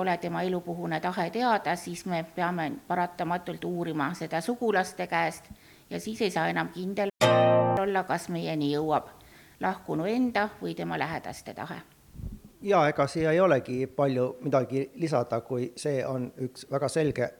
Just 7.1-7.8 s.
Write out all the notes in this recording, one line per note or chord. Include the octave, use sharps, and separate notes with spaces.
A#2 F3 C4 D#5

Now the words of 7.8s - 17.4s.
olla, kas meieni jõuab lahkunu enda või tema lähedaste tahe ja ega siia ei olegi palju midagi lisada, kui see on üks väga selge